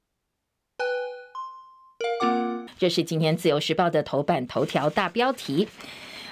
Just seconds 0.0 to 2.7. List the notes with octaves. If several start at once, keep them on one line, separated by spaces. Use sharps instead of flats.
B4 G5 G#5 F#6
C6
A#4 F5
A#3 C4 F4 A#4 F#5 D6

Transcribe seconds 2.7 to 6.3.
这是今天自由时报的头版头条大标题。